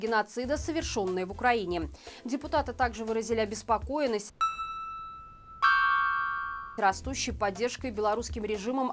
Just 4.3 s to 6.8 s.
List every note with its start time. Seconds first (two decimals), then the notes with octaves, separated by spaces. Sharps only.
4.41 E6
5.63 C#6 D6 E6 F6 G6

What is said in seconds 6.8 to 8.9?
растущей поддержкой белорусским режимом